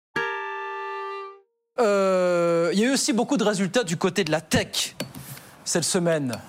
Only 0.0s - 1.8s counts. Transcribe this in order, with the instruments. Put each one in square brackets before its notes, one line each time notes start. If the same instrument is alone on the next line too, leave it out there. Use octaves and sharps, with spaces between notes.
[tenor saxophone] G4 [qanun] A#4 [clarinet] A5 [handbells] G#6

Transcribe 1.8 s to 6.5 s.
Euh, il y a eu aussi beaucoup de résultats du côté de la tech cette semaine.